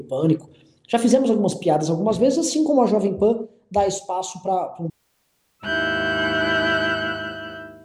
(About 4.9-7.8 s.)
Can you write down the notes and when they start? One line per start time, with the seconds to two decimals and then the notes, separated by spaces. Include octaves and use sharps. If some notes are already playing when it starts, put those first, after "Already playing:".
5.64 D#2 G#2 E4 E6 F#6 G6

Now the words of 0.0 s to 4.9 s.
Pânico. Já fizemos algumas piadas algumas vezes, assim como a Jovem Pan dá espaço para um